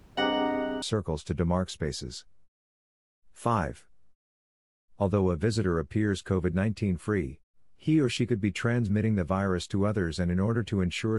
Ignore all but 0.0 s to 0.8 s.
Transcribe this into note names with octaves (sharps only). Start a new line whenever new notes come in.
G2 C4 G4 G#4 D#5 F#5 A#5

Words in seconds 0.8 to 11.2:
circles to demarc spaces. 5. Although a visitor appears COVID 19 free, he or she could be transmitting the virus to others, and in order to ensure